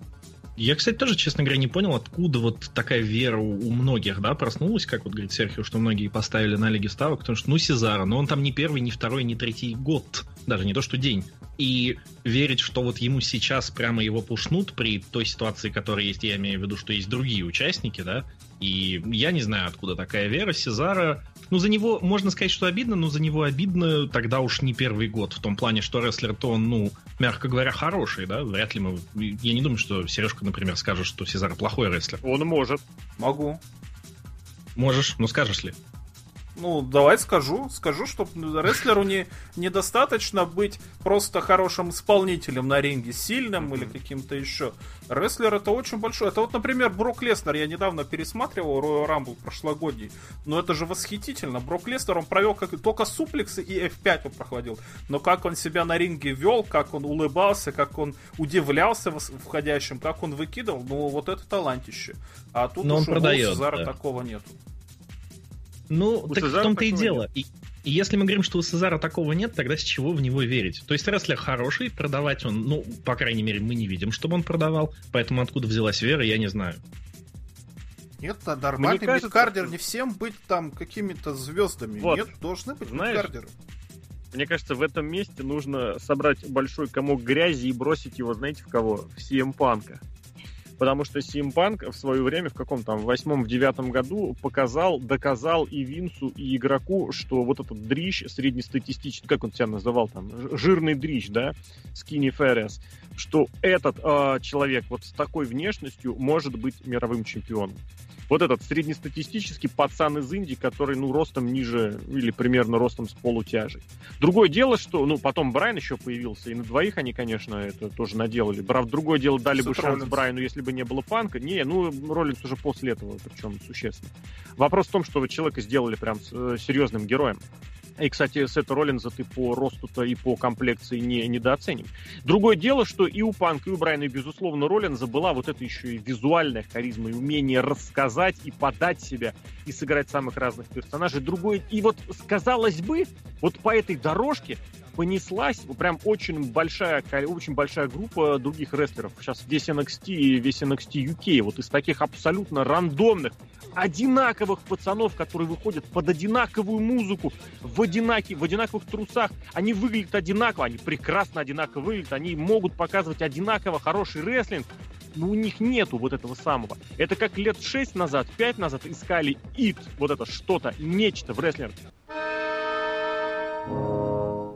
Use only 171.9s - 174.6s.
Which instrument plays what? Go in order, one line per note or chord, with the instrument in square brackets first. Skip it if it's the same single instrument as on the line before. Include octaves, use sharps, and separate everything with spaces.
[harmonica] D#4 A4 [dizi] A#5 [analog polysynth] D#6 E6
[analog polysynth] E2 C#3 [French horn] G#2